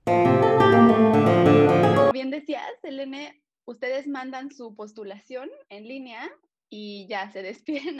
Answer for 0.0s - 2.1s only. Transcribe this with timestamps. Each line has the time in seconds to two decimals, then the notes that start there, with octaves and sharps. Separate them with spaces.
0.07 F3
0.25 C3
0.42 A4
0.60 G4
0.72 A#3
0.89 A3
1.13 D3
1.26 F3
1.46 D3
1.69 F3
1.83 G#4
1.96 C#5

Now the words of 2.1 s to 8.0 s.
bien decías, Selene, ustedes mandan su postulación en línea y ya se despiden